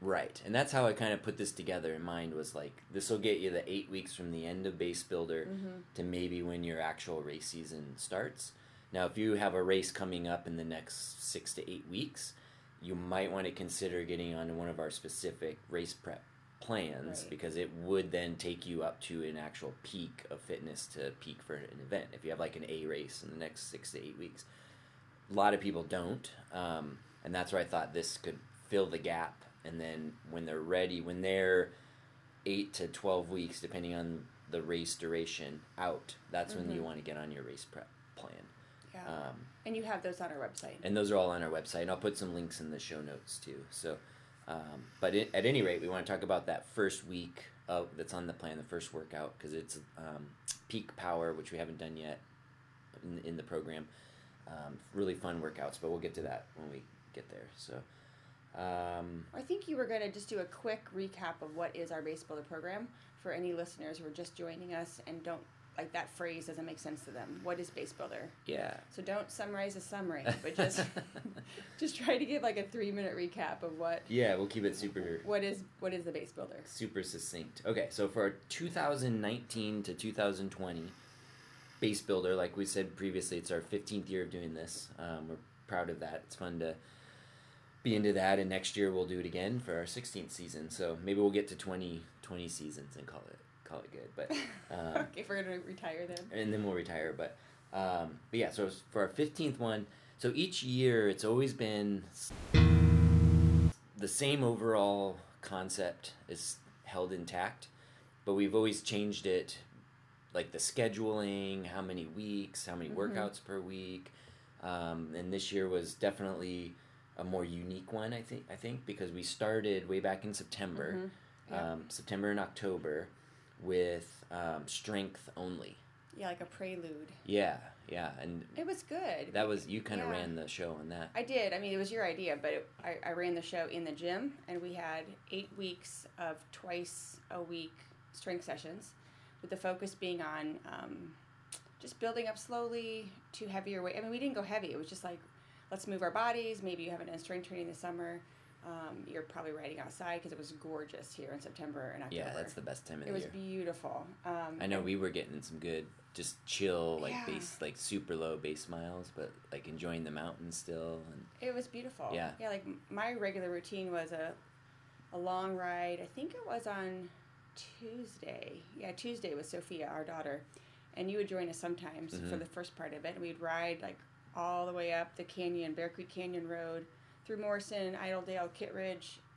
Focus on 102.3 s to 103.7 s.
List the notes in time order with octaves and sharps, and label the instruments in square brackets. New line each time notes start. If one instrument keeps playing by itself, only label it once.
[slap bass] E2 A2 D#3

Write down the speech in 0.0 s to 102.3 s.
Right, and that's how I kind of put this together in mind. Was like this will get you the eight weeks from the end of base builder Mm-hmm. to maybe when your actual race season starts. Now, if you have a race coming up in the next six to eight weeks, you might want to consider getting on one of our specific race prep plans Right. because it would then take you up to an actual peak of fitness to peak for an event. If you have like an A race in the next six to eight weeks, a lot of people don't, um, and that's where I thought this could fill the gap. And then when they're ready, when they're eight to twelve weeks, depending on the race duration, out, that's when you Mhm. want to get on your race prep plan. Um, and you have those on our website. and those are all on our website. And I'll put some links in the show notes too. So, um, but it, at any rate, we want to talk about that first week of, that's on the plan, the first workout, because it's um, peak power, which we haven't done yet in, in the program. Um, really fun workouts, but we'll get to that when we get there. So, um, I think you were going to just do a quick recap of what is our base builder program for any listeners who are just joining us and don't like that phrase doesn't make sense to them. What is base builder? yeah. So don't summarize a summary, but just just try to give like a three minute recap of what Yeah, we'll keep it super what is what is the base builder. super succinct. Okay, so for 2019 to 2020 base builder, like we said previously, it's our 15th year of doing this. Um, we're proud of that. It's fun to be into that, and next year we'll do it again for our 16th season. So maybe we'll get to 20, 20 seasons and call it call it good. But um, okay, if we're gonna retire then. and then we'll retire. But Um, but yeah, so for our fifteenth one, so each year it's always been